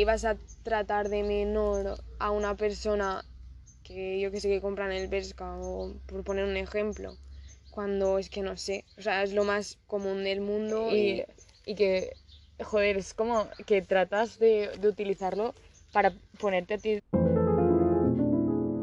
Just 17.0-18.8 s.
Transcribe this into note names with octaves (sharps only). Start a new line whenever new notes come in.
F2 E3 A3 C4 C5
B4
A4
G#4
F4
E4
F4
G#4
B2 A3 C4
C4
D4
E4
G#4